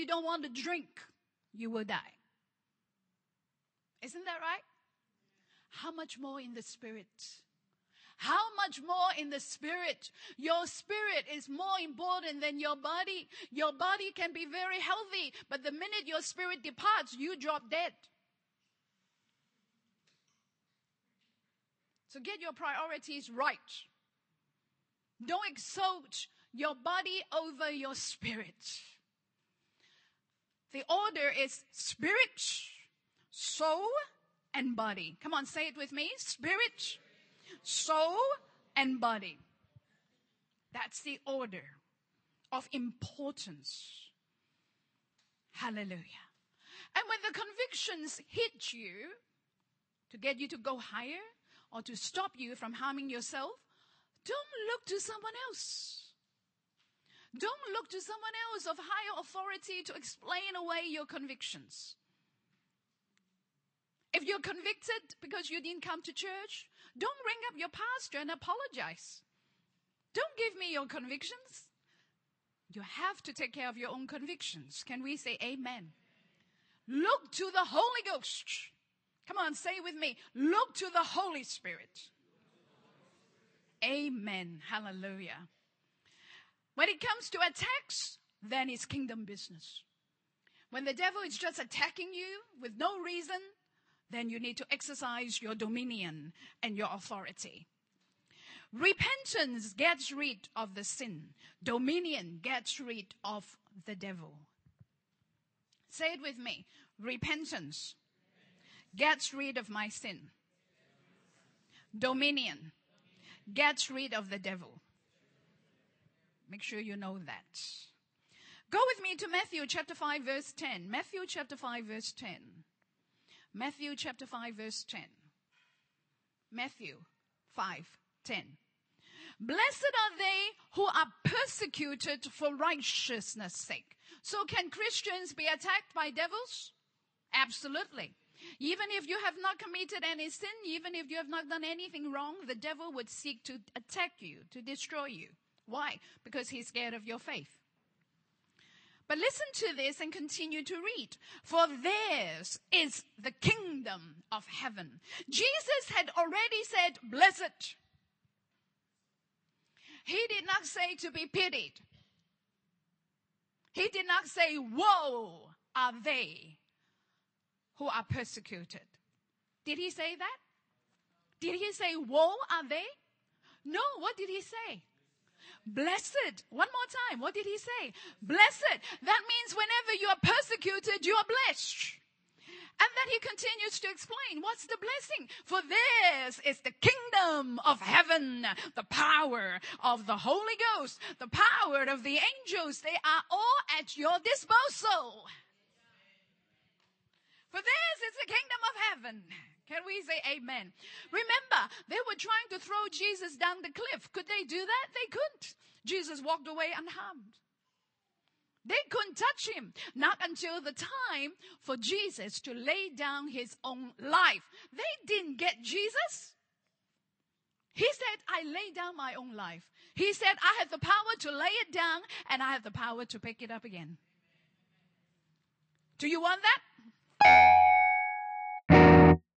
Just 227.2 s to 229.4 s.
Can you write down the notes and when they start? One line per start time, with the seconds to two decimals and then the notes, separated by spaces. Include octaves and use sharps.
227.21 F#5 G#5
228.70 E2 D4 F#4 A#4